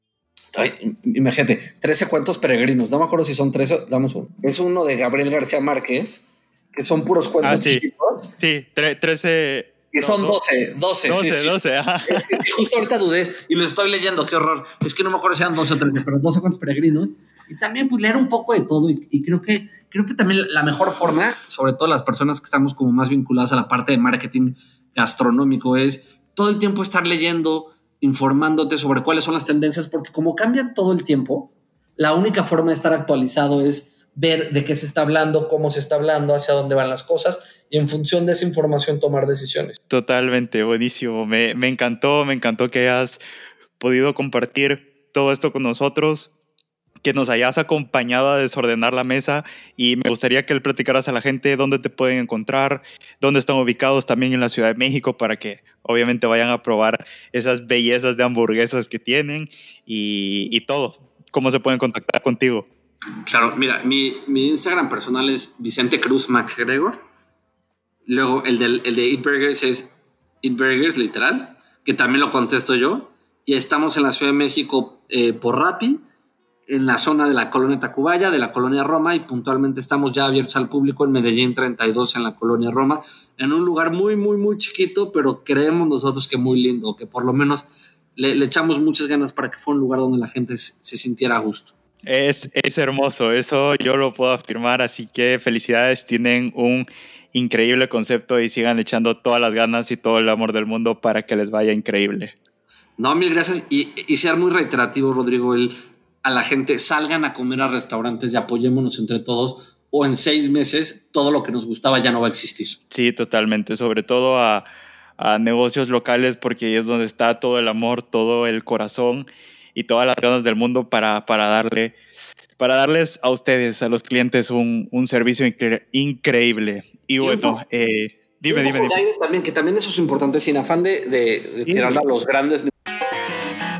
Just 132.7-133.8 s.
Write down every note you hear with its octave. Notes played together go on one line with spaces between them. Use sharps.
G#3 F#4
B4 C5 G5
G#2 F4 A#4 C5
F2 B4
D4
F3 C#4 G#5 A5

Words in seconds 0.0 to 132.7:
imagínate, 13 cuentos peregrinos. No me acuerdo si son 13. Damos uno. Es uno de Gabriel García Márquez, que son puros cuentos ah, sí. Sí, 13. Que son 12, 12. 12, 12, Es que justo ahorita dudé y lo estoy leyendo, qué horror. Es que no me acuerdo si eran 12 o 13, pero 12 cuentos peregrinos. Y también, pues, leer un poco de todo. Y, creo que creo que también la mejor forma, sobre todo las personas que estamos como más vinculadas a la parte de marketing gastronómico, es todo el tiempo estar leyendo informándote sobre cuáles son las tendencias, porque como cambian todo el tiempo, la única forma de estar actualizado es ver de qué se está hablando, cómo se está hablando, hacia dónde van las cosas y en función de esa información tomar decisiones. Totalmente, buenísimo. Me, me encantó, me encantó que hayas podido compartir todo esto con nosotros que nos hayas acompañado a desordenar la mesa y me gustaría que le platicaras a la gente dónde te pueden encontrar, dónde están ubicados también en la Ciudad de México para que obviamente vayan a probar esas bellezas de hamburguesas que tienen y, todo, cómo se pueden contactar contigo. Claro, mira, mi, mi Instagram personal es Vicente Cruz MacGregor. Luego el, del, el de Eat Burgers es Eat Burgers, literal, que también lo contesto yo. Y estamos en la Ciudad de México eh, por Rappi en la zona de la colonia Tacubaya, de la colonia Roma, y puntualmente estamos ya abiertos al público en Medellín 32, en la colonia Roma, en un lugar muy, muy, muy chiquito, pero creemos nosotros que muy lindo, que por lo menos le, echamos muchas ganas para que fuera un lugar donde la gente se, sintiera a gusto. Es, es hermoso, eso yo lo puedo afirmar, así que felicidades, tienen un increíble concepto y sigan echando todas las ganas y todo el amor del mundo para que les vaya increíble. No, mil gracias. Y, y ser muy reiterativo, Rodrigo, el a la gente, salgan a comer a restaurantes y apoyémonos entre todos, o en seis meses todo lo que nos gustaba ya no va a existir. Sí, totalmente, sobre todo a, negocios locales porque ahí es donde está todo el amor, todo el corazón y todas las ganas del mundo para, para darle para darles a ustedes, a los clientes, un, servicio increíble. Y bueno, eh, Dime, dime, dime. También, que también eso es importante, sin afán de, de, tirar a los grandes, ni